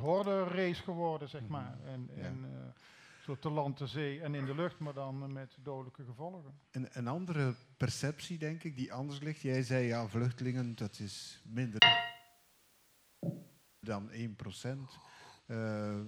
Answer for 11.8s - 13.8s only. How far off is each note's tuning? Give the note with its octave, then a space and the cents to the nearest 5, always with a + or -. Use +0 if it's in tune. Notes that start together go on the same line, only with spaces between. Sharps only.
F5 +0 A#5 +25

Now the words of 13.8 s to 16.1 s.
dan 1 procent. Uh,